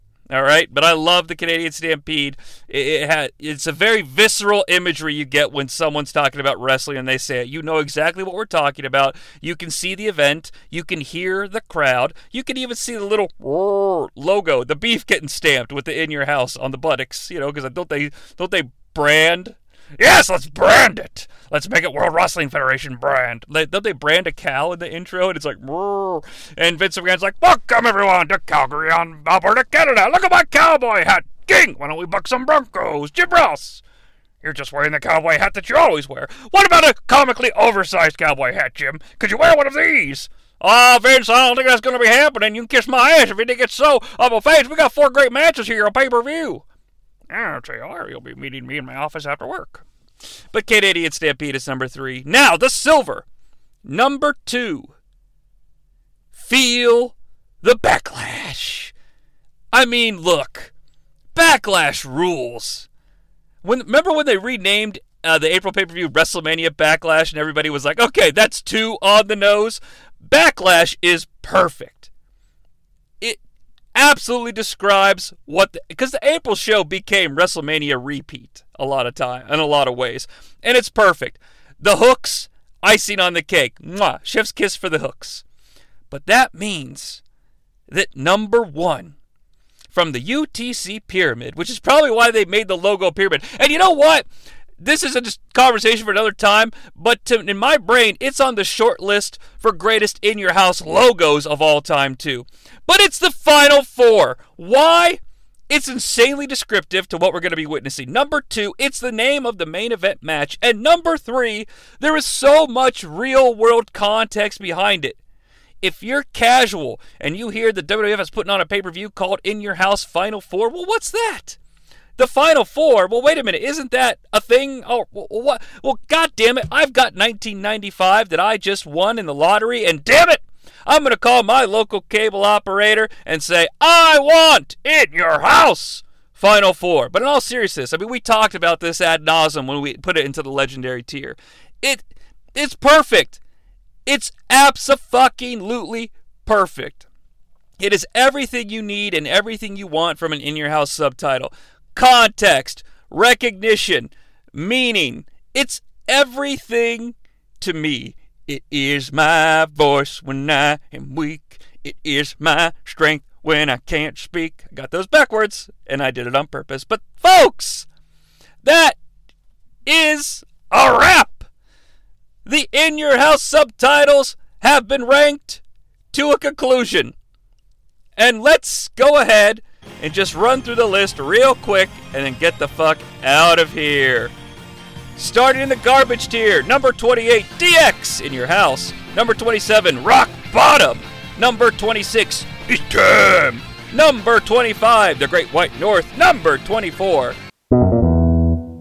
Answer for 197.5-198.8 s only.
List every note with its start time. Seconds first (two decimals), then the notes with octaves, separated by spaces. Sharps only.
197.71 B2
197.82 F#2
197.92 A#2
198.02 E2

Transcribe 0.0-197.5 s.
All right, but I love the Canadian Stampede. It, it ha- it's a very visceral imagery you get when someone's talking about wrestling and they say it. You know exactly what we're talking about. You can see the event. You can hear the crowd. You can even see the little logo, the beef getting stamped with the "in your house" on the buttocks. You know, because don't they don't they brand Yes, let's brand it. Let's make it World Wrestling Federation brand. Don't they brand a cow in the intro? And it's like, and Vince McMahon's like, welcome everyone to Calgary on Alberta, Canada. Look at my cowboy hat. King, why don't we buck some Broncos? Jim Ross. You're just wearing the cowboy hat that you always wear. What about a comically oversized cowboy hat, Jim? Could you wear one of these? Oh, Vince, I don't think that's going to be happening. You can kiss my ass if you think it's so. I'm a face. We got four great matches here on pay per view. I'll you what, you'll be meeting me in my office after work. But Kid Canadian Stampede is number three. Now, the silver. Number two. Feel the backlash. I mean, look. Backlash rules. When remember when they renamed uh, the April pay-per-view WrestleMania Backlash and everybody was like, "Okay, that's too on the nose." Backlash is perfect absolutely describes what because the, the, April show became WrestleMania repeat a lot of time in a lot of ways, and it's perfect. The hooks, icing on the cake, mwah, chef's kiss for the hooks. But that means that number one from the UTC pyramid, which is probably why they made the logo pyramid. And you know what? This is a conversation for another time, but to, in my brain, it's on the short list for greatest in your house logos of all time, too. But it's the final four. Why? It's insanely descriptive to what we're going to be witnessing. Number two, it's the name of the main event match. And number three, there is so much real world context behind it. If you're casual and you hear the WWF is putting on a pay per view called In Your House Final Four, well, what's that? The Final Four. Well, wait a minute. Isn't that a thing? Oh, what? Well, God damn it! I've got 1995 that I just won in the lottery, and damn it, I'm going to call my local cable operator and say I want in your house. Final Four. But in all seriousness, I mean, we talked about this ad nauseum when we put it into the legendary tier. It, it's perfect. It's absolutely perfect. It is everything you need and everything you want from an in your house subtitle context, recognition, meaning. It's everything to me. It is my voice when I am weak. It is my strength when I can't speak. I got those backwards, and I did it on purpose. But, folks, that is a wrap. The In Your House subtitles have been ranked to a conclusion. And let's go ahead and just run through the list real quick and then get the fuck out of here. Starting in the garbage tier, number 28, DX in your house. Number 27, Rock Bottom. Number 26, It's. Number 25, The Great White North. Number 24,